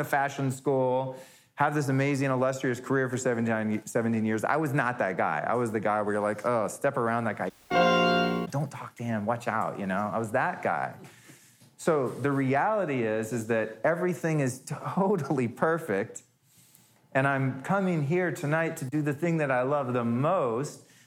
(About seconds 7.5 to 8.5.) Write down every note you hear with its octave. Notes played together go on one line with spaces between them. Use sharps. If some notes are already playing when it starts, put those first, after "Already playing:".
A#1 F#4 C5 F5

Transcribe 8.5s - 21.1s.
Don't talk to him. Watch out. You know, I was that guy. So the reality is, is that everything is totally perfect. And I'm coming here tonight to do the thing that I love the most